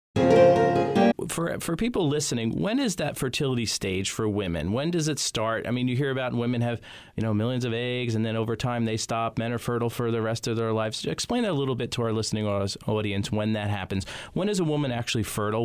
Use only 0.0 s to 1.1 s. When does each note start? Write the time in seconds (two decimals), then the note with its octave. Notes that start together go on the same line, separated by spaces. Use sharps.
0.16 C#3 F3 C4 G#4
0.30 A#4
0.36 C5
0.56 A#4
0.75 G#4
0.95 G3 A#3 C#4 G4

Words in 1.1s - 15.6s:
for for people listening, when is that fertility stage for women? When does it start? I mean, you hear about women have you know millions of eggs, and then over time they stop. Men are fertile for the rest of their lives. Explain that a little bit to our listening audience when that happens. When is a woman actually fertile?